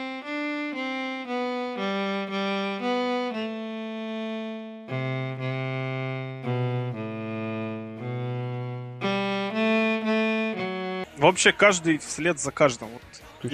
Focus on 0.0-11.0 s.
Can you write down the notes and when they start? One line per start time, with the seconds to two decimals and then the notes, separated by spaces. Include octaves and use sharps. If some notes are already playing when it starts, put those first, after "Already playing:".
Already playing: C4
0.24 D4
0.75 C4
1.27 B3
1.79 G3
2.30 G3
2.82 B3
3.33 A3
4.88 C3
5.40 C3
6.43 B2
6.95 A2
7.98 B2
9.01 G3
9.53 A3
10.04 A3
10.56 F#3